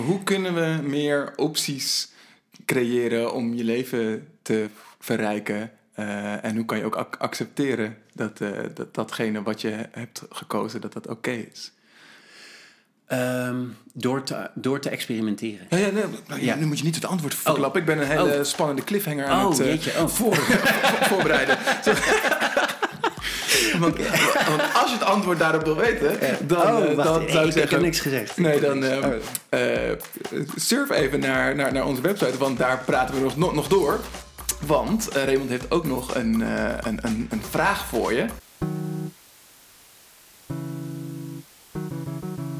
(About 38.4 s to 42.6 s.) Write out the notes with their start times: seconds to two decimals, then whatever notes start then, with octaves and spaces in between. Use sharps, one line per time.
38.62 D#3 F#3
40.50 C#3 E3
41.75 D#3 F#3
41.91 C#3 E3
42.06 C#3 E3
42.22 D#3 F#3
42.38 C#3 E3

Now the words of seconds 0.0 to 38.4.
Hoe kunnen we meer opties creëren om je leven te verrijken? Uh, en hoe kan je ook ac accepteren dat, uh, dat datgene wat je hebt gekozen, dat dat oké okay is? Um, door, te, door te experimenteren. Ja, ja, nee, ja. Nu moet je niet het antwoord verklappen. Oh. Ik ben een hele oh. spannende cliffhanger aan oh, het jeetje. Oh. Voor, voorbereiden. want, want, als je het antwoord daarop wil weten, dan, oh, wacht, dan zou ik zeggen... Ik heb niks gezegd. Nee, dan uh, surf even naar, naar, naar onze website, want daar praten we nog, nog door. Want uh, Raymond heeft ook nog een, uh, een, een, een, vraag voor je,